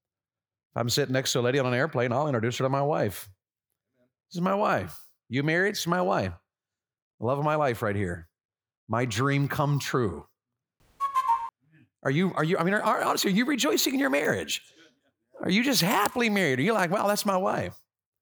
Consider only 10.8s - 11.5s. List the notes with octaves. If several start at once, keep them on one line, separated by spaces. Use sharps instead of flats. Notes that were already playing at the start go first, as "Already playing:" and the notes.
C#6
C6
A#5